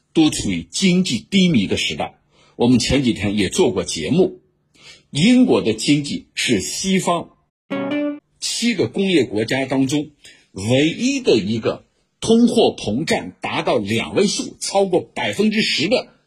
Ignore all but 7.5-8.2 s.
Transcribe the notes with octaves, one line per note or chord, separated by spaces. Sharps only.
B2 G3 C#4 C#5
D4 D5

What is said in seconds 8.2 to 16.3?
七个工业国家当中唯一的一个通货膨胀达到两位数，超过百分之十的